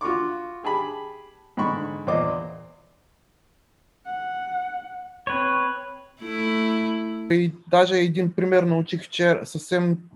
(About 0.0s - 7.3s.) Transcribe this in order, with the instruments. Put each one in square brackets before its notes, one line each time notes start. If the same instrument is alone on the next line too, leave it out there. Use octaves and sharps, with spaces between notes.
[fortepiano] F4 F#4 C#6 D6
G4 G#4 A5 B5
G#2 D3 B5 C#6
E2 A#2 C5 D#5 D6
[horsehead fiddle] F#5
[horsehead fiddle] C4 [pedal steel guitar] B4 C#5
[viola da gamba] A3 E4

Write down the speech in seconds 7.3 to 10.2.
И даже един пример научих вчера, съвсем